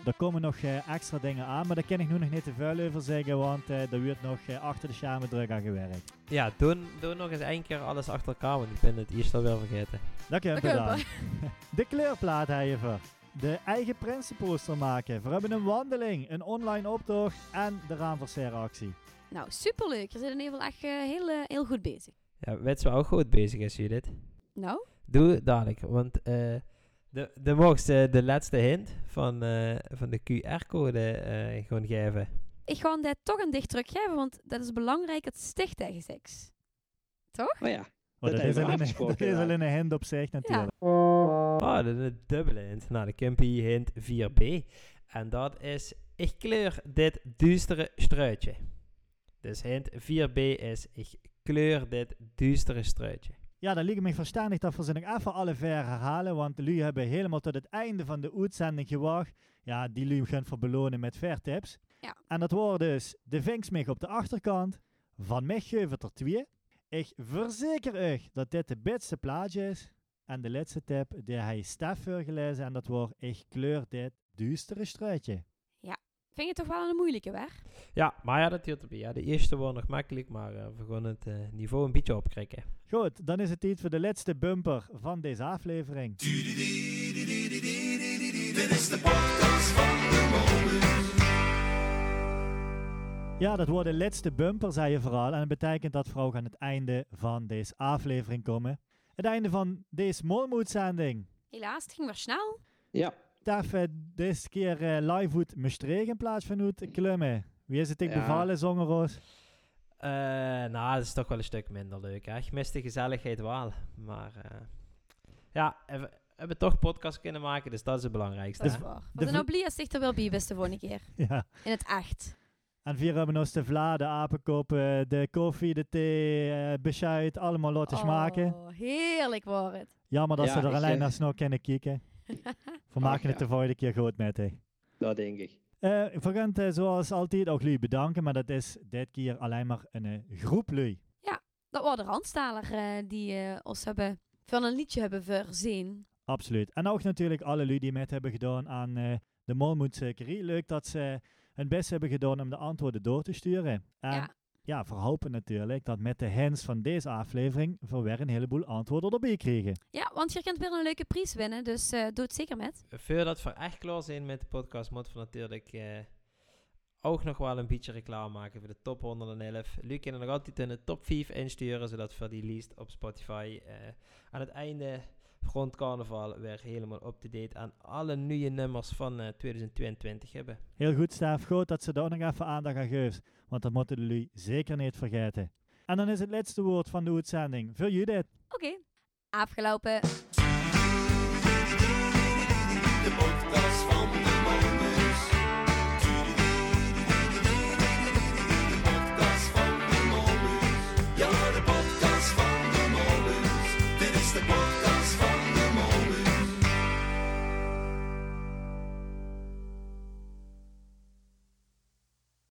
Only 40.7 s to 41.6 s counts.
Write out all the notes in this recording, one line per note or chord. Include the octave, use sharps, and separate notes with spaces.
F3
D#3